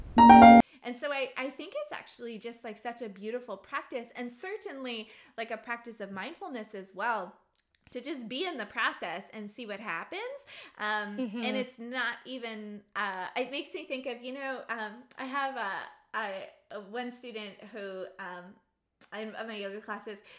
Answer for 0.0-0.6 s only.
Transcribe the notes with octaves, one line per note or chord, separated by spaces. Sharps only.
A#3 A#5
G5
F5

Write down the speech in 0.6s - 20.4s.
and so I, I think it's actually just like such a beautiful practice and certainly like a practice of mindfulness as well to just be in the process and see what happens um, mm-hmm. and it's not even uh, it makes me think of you know um, i have a, a one student who um, in my yoga classes